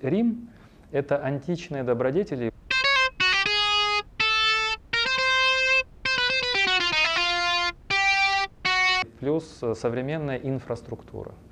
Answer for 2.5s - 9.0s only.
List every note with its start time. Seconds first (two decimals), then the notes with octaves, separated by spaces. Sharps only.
2.71 C5
2.84 C#5
2.96 C5
3.21 F#4
3.33 G4
3.46 G#4
4.20 A4
4.94 A#4
5.06 C5
5.19 C5
6.06 C5
6.18 B4
6.30 C5
6.43 B4
6.55 G4
6.67 F#4
6.80 F4
6.92 D#4
7.04 E4
7.16 F4
7.91 G4
8.65 F#4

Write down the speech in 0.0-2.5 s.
Рим– это античные добродетели